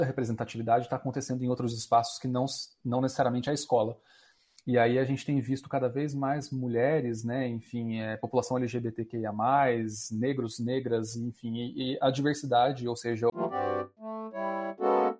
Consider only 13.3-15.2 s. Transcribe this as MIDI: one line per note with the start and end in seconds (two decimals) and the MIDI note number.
13.35 13.45 52
13.35 13.45 54
13.35 13.45 55
13.35 13.45 57
13.35 13.45 58
13.35 13.45 65
13.50 13.80 43
13.50 13.80 60
13.50 13.80 66
13.50 13.80 67
13.50 13.80 74
13.99 14.27 57
14.33 14.70 55
14.33 14.70 64
14.33 14.70 73
14.80 15.08 56
14.80 15.08 58
14.80 15.08 59
14.80 15.08 61
14.80 15.08 66
14.80 15.08 69